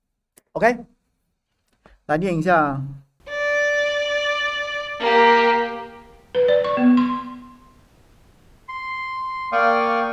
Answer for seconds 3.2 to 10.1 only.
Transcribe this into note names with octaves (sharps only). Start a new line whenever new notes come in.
D5
A#3 G4
B4
D5
C#6
B3
C6
C6
A#3 D5 F5 G5 C#6 D#6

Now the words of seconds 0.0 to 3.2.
OK，来念一下